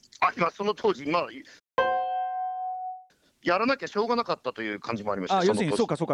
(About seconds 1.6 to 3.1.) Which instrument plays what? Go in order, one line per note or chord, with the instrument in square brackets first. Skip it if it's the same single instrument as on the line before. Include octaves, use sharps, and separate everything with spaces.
[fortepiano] C5 [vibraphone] F#5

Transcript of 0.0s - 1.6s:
あ今、その当時、まあ、